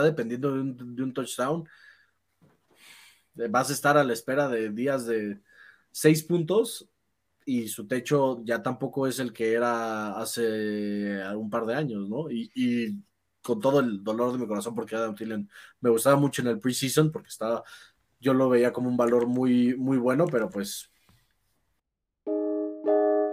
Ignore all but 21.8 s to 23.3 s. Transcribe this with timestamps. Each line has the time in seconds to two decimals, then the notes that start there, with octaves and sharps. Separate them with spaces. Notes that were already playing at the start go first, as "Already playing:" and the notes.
22.27 D#4 G#4 D#5
22.84 D#4 G#4 D#5 F#5